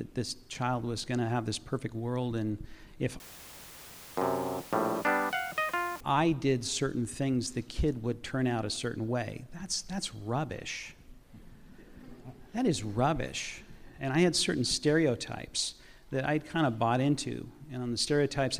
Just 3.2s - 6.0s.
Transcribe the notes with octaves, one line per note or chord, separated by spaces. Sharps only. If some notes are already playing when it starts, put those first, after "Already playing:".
F#2 C3
A#1 A2 G3
G3 B3 D4
F5 F#5
D#5
F4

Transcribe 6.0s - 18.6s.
I did certain things, the kid would turn out a certain way. That's, that's rubbish. That is rubbish. And I had certain stereotypes that I'd kind of bought into. And on the stereotypes,